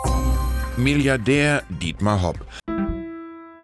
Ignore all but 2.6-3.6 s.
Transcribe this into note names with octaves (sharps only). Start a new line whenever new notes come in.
A3 E4
G3
F#3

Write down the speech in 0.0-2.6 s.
Milliardär Dietmar Hopp.